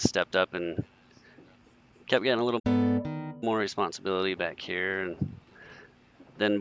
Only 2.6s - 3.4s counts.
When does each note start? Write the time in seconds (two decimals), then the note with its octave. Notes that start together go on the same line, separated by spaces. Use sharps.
2.66 G#2 B3 A4 D5
3.05 D#3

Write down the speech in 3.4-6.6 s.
more responsibility back here and then